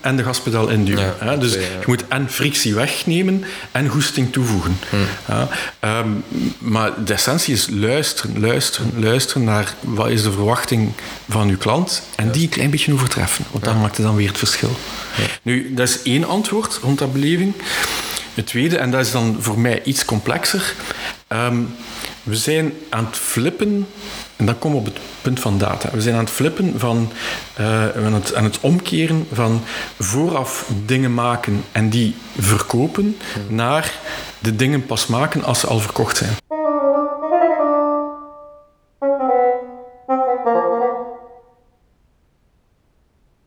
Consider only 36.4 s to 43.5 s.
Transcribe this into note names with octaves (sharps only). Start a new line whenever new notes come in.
D#4
D4
C#4
D4
D#4
F4
E4
D#4
D4
C#4
C4
B3
C4
B3
A#3
F3
A#3
B3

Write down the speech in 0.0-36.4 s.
en de gaspedaal induwen. Ja, dus je moet en frictie wegnemen en goesting toevoegen. Hmm. Ja, um, maar de essentie is luisteren, luisteren, luisteren naar wat is de verwachting van uw klant en die een klein beetje overtreffen. Want dat maakt dan weer het verschil. Nu, dat is één antwoord rond dat beleving. Het tweede, en dat is dan voor mij iets complexer. Um, we zijn aan het flippen en dan komen we op het punt van data. We zijn aan het flippen van, uh, aan, het, aan het omkeren van vooraf dingen maken en die verkopen naar de dingen pas maken als ze al verkocht zijn.